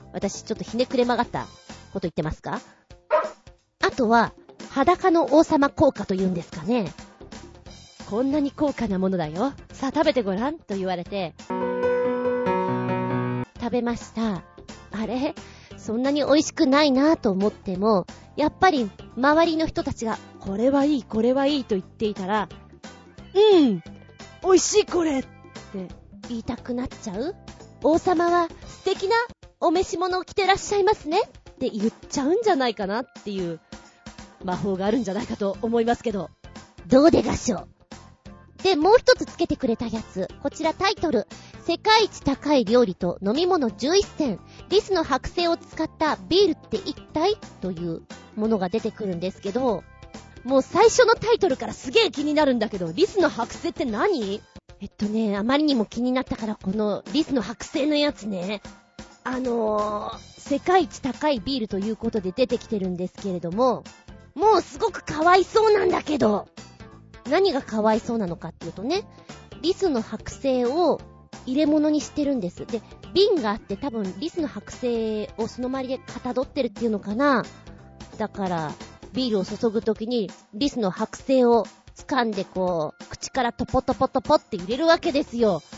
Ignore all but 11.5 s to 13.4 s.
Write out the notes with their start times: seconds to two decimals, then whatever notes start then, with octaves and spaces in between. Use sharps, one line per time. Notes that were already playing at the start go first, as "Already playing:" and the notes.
Already playing: F#3 B3
11.61 B4
11.83 B4
12.05 B3
12.25 B4
12.46 F#3
12.68 B2
12.88 F#3
13.10 B2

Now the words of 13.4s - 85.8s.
食べました。あれ？そんなに美味しくないなぁと思っても、やっぱり周りの人たちが、これはいい、これはいいと言っていたら、うん美味しいこれって言いたくなっちゃう？王様は素敵なお召し物を着てらっしゃいますねって言っちゃうんじゃないかなっていう魔法があるんじゃないかと思いますけど。どうでがしょう？で、もう一つつけてくれたやつ。こちらタイトル。世界一高い料理と飲み物11選。リスの剥製を使ったビールって一体？というものが出てくるんですけど、もう最初のタイトルからすげえ気になるんだけど、リスの剥製って何？えっとね、あまりにも気になったからこのリスの剥製のやつね。あのー、世界一高いビールということで出てきてるんですけれども、もうすごくかわいそうなんだけど、何がかわいそうなのかっていうとね、リスの剥製を入れ物にしてるんです。で、瓶があって多分リスの剥製をその周りでかたどってるっていうのかな。だから、ビールを注ぐときにリスの剥製を掴んでこう、口からトポトポトポって入れるわけですよ。